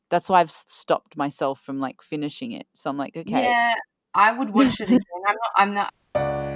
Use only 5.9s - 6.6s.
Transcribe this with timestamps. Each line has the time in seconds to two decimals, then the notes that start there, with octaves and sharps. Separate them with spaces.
6.15 C#2 D5 F#5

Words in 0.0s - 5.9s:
That's why I've stopped myself from, like, finishing it. So I'm like, "Okay." Yeah, I would watch it again. I'm not. I'm not.